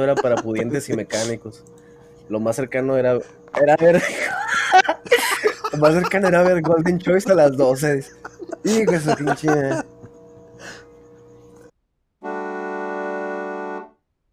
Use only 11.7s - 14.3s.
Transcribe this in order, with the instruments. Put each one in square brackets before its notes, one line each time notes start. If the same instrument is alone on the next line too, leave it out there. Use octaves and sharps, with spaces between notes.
[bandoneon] G3 A3 D4 F#4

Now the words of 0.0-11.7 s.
era para pudientes y mecánicos. Lo más cercano era, era ver... Lo más cercano era ver Golden Choice a las 12. Hijo de su pinche...